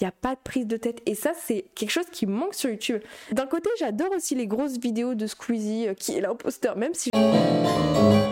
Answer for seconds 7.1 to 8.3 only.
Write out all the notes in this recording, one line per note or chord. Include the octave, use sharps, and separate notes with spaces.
A3 C#4 G#4 G5
B2 D3 E3 F3 B3
F4 A4 B4 D#5 G#5 C6
D#2 D4
C2 G#2 C#4 E5 C#6 D#6
G#4 B4 C#5 G5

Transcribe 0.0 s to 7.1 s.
n'y a pas de prise de tête. Et ça, c'est quelque chose qui manque sur YouTube. D'un côté, j'adore aussi les grosses vidéos de Squeezie euh, qui est l'imposteur, même si